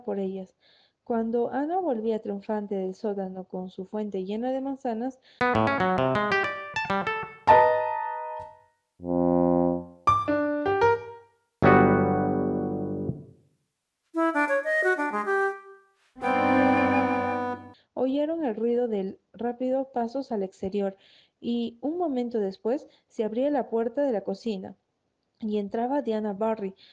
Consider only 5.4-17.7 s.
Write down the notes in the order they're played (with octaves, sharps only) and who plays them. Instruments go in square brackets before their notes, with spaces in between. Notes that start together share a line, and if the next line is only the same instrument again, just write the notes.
[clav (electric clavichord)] B3
A2
C#4
F#3
C3
G#3
G4
D5
A5
G3
A4
[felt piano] B4 D#5 A5 A#5
[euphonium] F2
[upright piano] D6
D4
G4
A#4
[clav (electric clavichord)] G1 F#3 G3 B3 F#4
[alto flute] E4
D4
C#5
D#5
F#4
D4
G#3
G4
[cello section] G2 D#4 D5 [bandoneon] B3 [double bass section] C4 [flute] G5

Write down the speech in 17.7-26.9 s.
oyeron el ruido de rápidos pasos al exterior, y un momento después se abría la puerta de la cocina y entraba Diana Barry,